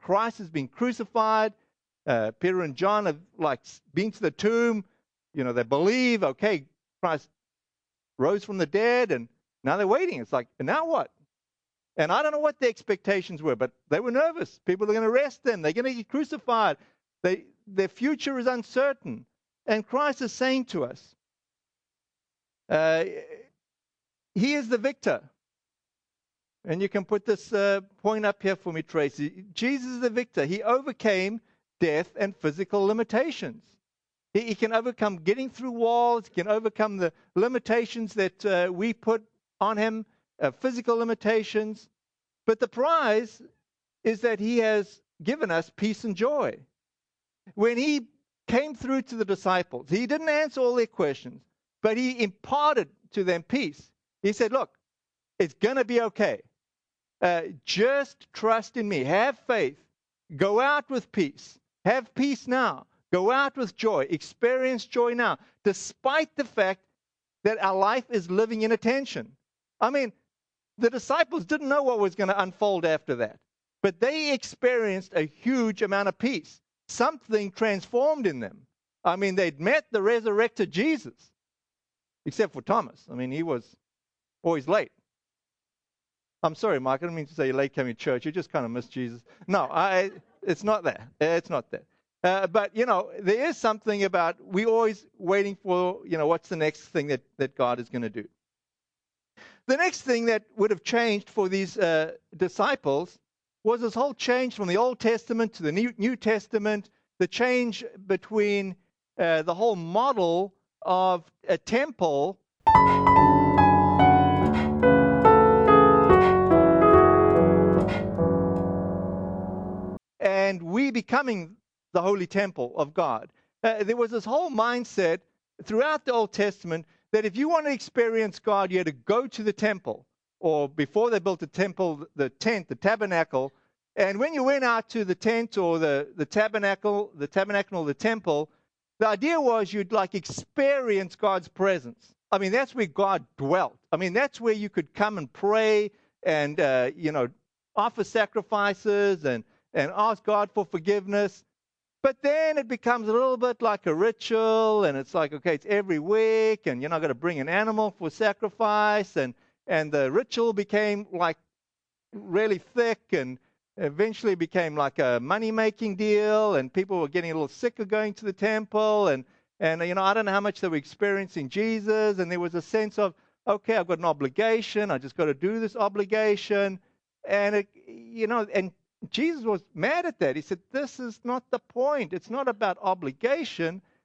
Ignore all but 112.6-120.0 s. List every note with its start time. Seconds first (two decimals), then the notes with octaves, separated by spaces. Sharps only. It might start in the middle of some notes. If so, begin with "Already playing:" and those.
112.67 A5
112.74 F#1 B5
113.07 B5
113.16 F#2 D3 A5
113.58 F#1 G#5
113.99 F#2 D3 F#5
114.41 D2
114.83 C#3 E3 B4
115.25 D2 A4
115.67 C#3 E3 G#4
116.09 F#1 F#4
116.51 F#2 E3 E4
116.81 G#4
116.93 F#1 F#4
117.34 F#2 E3
117.77 G#1
118.18 F#2 E3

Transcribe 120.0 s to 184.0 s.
and we becoming the holy temple of God. Uh, there was this whole mindset throughout the Old Testament that if you want to experience God, you had to go to the temple, or before they built the temple, the tent, the tabernacle. And when you went out to the tent or the, the tabernacle, the tabernacle or the temple, the idea was you'd like experience God's presence. I mean, that's where God dwelt. I mean, that's where you could come and pray and, uh, you know, offer sacrifices and, and ask God for forgiveness. But then it becomes a little bit like a ritual, and it's like, okay, it's every week, and you're not going to bring an animal for sacrifice, and and the ritual became like really thick, and eventually became like a money-making deal, and people were getting a little sick of going to the temple, and and you know, I don't know how much they were experiencing Jesus, and there was a sense of, okay, I've got an obligation, I just got to do this obligation, and it, you know, and Jesus was mad at that. He said, This is not the point. It's not about obligation,